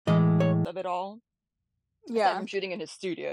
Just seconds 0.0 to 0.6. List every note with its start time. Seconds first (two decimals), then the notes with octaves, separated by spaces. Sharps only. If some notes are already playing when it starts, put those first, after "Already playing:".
0.07 A2 E3 G#3 D#5
0.40 C#5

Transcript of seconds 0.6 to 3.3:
of it all. Aside Yeah. from shooting in his studio,